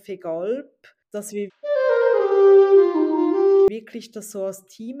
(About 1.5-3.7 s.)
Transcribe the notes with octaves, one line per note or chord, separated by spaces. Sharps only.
D5
C5
A#4
C5
G#4
G4
F4
D#4
F4
G4